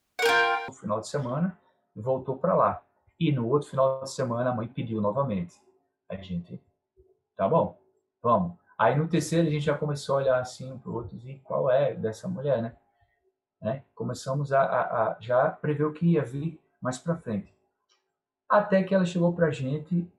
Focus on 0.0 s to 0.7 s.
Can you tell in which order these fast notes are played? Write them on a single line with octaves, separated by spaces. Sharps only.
F#5 A#4 G5 F4